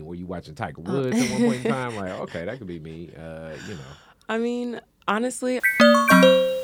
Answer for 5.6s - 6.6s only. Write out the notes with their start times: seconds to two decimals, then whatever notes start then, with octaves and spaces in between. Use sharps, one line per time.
5.63 G6 B6 C#7
5.80 A#3 D5
5.94 C#6
6.08 F#3 C4 D#5 C#6 G6 D7
6.23 C5